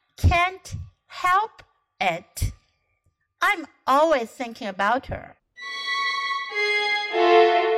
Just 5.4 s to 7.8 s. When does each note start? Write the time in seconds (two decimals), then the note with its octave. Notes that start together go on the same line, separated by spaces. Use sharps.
5.63 C#6 B6
6.51 G#4 G#6 C7
7.10 F4 F#4 A4 E5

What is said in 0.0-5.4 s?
can't help it. I'm always thinking about her.